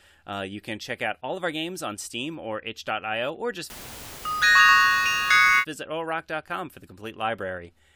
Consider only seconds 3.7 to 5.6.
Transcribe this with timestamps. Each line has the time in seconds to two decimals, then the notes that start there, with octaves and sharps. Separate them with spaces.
4.25 D#6
4.42 F#6 G#6 A#6 D#7
4.55 C#6 D#6 F#6 G#6 F7
4.69 C#6
5.06 D#7 F7
5.30 D#6 F#6 G#6 C7 C#7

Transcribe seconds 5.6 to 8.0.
visit orrock.com for the complete library.